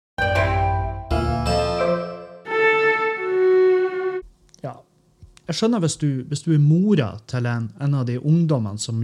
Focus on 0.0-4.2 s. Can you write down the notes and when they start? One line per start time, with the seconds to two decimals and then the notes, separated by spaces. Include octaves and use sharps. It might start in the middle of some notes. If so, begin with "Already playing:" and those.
0.18 A1 F#2 D5 G5
0.35 C4 E4 G4
1.11 D2 A#2 E3 F5
1.46 F2 F3 A5
1.79 C5 E5 D6
2.49 A4
3.21 F#4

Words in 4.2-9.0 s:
Ja. Jeg skjønner hvis du, hvis du er mora til en, en av de ungdommene som